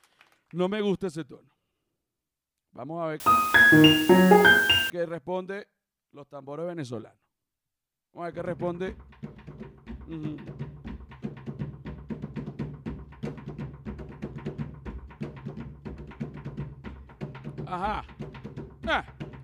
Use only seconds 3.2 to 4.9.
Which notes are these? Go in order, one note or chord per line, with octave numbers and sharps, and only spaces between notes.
D#6
G#6
D#3
F7
F#3
G#4
G6
F7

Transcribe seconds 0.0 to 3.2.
No me gusta ese tono. Vamos a ver